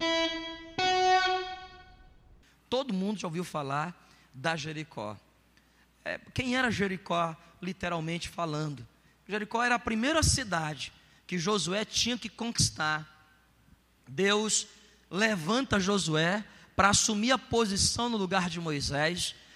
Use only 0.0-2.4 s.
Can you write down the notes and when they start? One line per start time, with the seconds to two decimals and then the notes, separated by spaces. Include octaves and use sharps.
0.01 E4
0.79 F#4